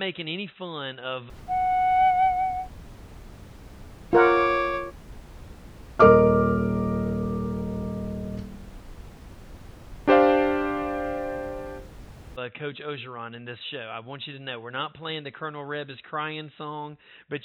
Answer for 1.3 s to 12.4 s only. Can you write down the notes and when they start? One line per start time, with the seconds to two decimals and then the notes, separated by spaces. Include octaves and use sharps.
1.48 F#5
4.13 F4 A#4 C#5 F#5 D6
5.99 D#1 A#4 D#5 D6 F6
10.07 D4 G4 C5 D5 F5